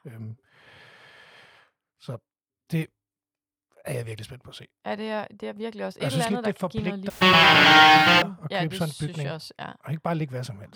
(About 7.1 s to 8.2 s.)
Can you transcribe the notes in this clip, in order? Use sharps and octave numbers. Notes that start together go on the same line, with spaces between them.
F#3
E3
D#3
D3
D#3
F3